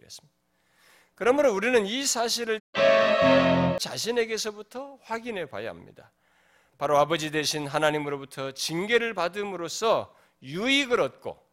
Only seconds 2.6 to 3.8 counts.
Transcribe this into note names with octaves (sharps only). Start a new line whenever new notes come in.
A3 G4 C#5 D#5 E5
F2 C3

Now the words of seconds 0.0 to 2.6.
했습니다. 그러므로 우리는 이 사실을